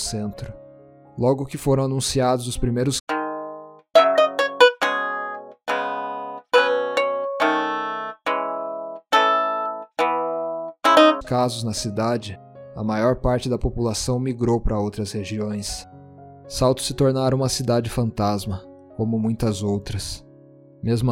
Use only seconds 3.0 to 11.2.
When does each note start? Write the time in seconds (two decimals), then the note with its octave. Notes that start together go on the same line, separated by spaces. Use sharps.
3.09 D#3 G#3
3.95 C#3 F#3 C#4 E5
4.18 D#5
4.39 C#5
4.60 B4
4.82 B2 G#3 C#4 G#4
5.68 C#3 G#3 B3
6.54 B2 F#3 C#4 B4
6.97 C#5
7.40 D#3 A3 C#4
8.26 E3 G#3 C#4
9.12 E3 A3 C#4 A4
9.99 E3 B3
10.84 C#3 G#3 C#4 E4
10.97 D#4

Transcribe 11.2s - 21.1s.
casos na cidade, a maior parte da população migrou para outras regiões. Salto se tornara uma cidade fantasma, como muitas outras. Mesmo